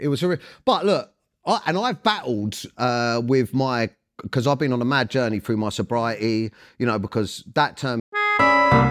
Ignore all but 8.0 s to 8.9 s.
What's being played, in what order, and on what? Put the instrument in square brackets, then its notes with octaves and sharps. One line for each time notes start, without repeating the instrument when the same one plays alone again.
[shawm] G#4
[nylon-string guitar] C#4 G#4 D5 [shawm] B5 [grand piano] E6
[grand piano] C2 [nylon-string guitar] G3 A#3 D4